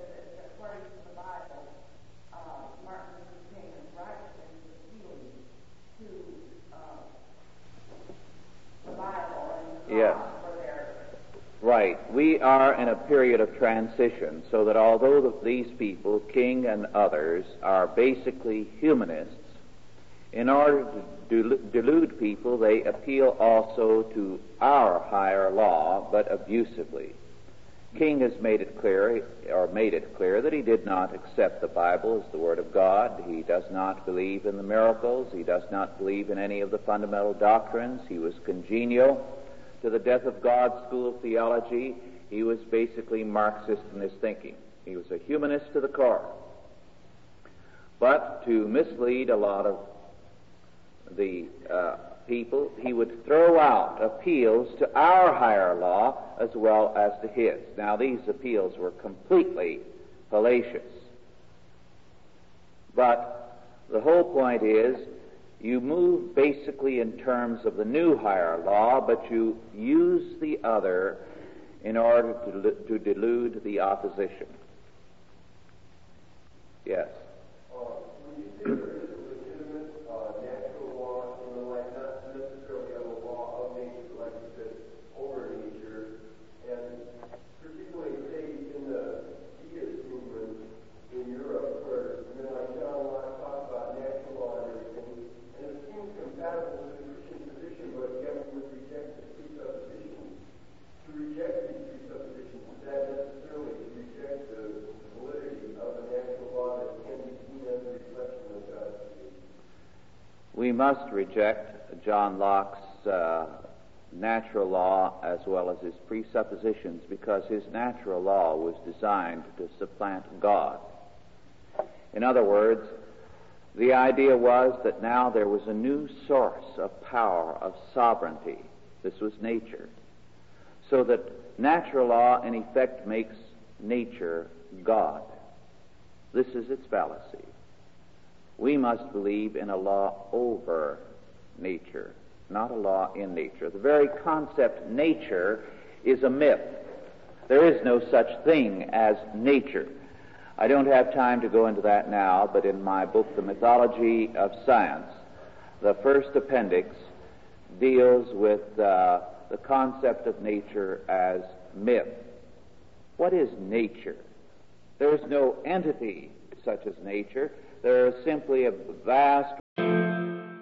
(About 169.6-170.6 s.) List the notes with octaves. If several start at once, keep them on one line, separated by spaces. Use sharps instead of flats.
F3 A3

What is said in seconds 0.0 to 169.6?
that according to the Bible, uh, Martin Luther King is right in appealing to uh, the Bible and God Yes. for their Right. We are in a period of transition, so that although the, these people, King and others, are basically humanists, in order to delude people, they appeal also to our higher law, but abusively. King has made it clear, or made it clear, that he did not accept the Bible as the Word of God. He does not believe in the miracles. He does not believe in any of the fundamental doctrines. He was congenial to the death of God school of theology. He was basically Marxist in his thinking. He was a humanist to the core. But to mislead a lot of the uh, people, he would throw out appeals to our higher law as well as to his. Now, these appeals were completely fallacious. But the whole point is you move basically in terms of the new higher law, but you use the other in order to, to delude the opposition. Yes. Uh, when you say there is a legitimate uh, natural law in the land, not necessarily of a law of nature, like you said, over nature, and particularly say in the deist movement in Europe, where men like John Locke talk about natural law and everything, and it seems compatible with the Christian position, but yet we would reject the presuppositions. To reject these presuppositions, is that necessarily to reject the validity of the natural law that can be seen as a reflection of God's creation? We must reject John Locke's uh, natural law as well as his presuppositions because his natural law was designed to supplant God. In other words, the idea was that now there was a new source of power, of sovereignty. This was nature. So that natural law, in effect, makes nature God. This is its fallacy. We must believe in a law over nature, not a law in nature. The very concept nature is a myth. There is no such thing as nature. I don't have time to go into that now, but in my book, The Mythology of Science, the first appendix deals with uh, the concept of nature as myth. What is nature? There is no entity such as nature. There is simply a vast